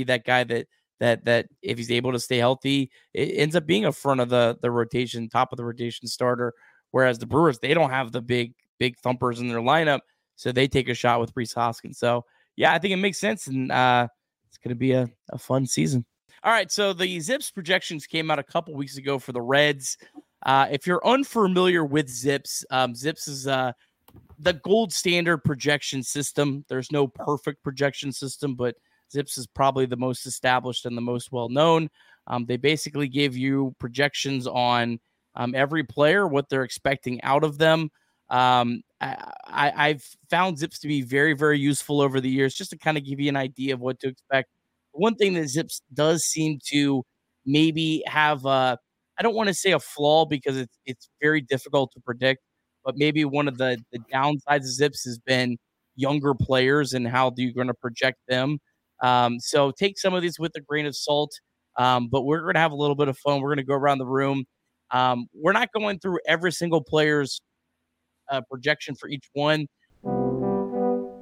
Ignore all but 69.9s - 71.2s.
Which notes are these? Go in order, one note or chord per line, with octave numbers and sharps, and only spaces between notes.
C2 C3 F3 G3 B3
G3 B3
G3 B3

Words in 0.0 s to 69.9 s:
that guy that that that if he's able to stay healthy, it ends up being a front of the the rotation, top of the rotation starter Whereas the Brewers, they don't have the big, big thumpers in their lineup. So they take a shot with Rhys Hoskins. So yeah, I think it makes sense. And uh, it's going to be a, a fun season. All right. So the Zips projections came out a couple weeks ago for the Reds. Uh, if you're unfamiliar with Zips, um, Zips is uh, the gold standard projection system. There's no perfect projection system, but Zips is probably the most established and the most well known. Um, they basically give you projections on um, every player, what they're expecting out of them. Um, I, have found Zips to be very, very useful over the years, just to kind of give you an idea of what to expect. One thing that Zips does seem to maybe have, a, I don't want to say a flaw because it's it's very difficult to predict, but maybe one of the the downsides of Zips has been younger players and how do you're going to project them. Um, so take some of these with a grain of salt. Um, but we're going to have a little bit of fun. We're going to go around the room. Um, we're not going through every single player's uh, projection for each one.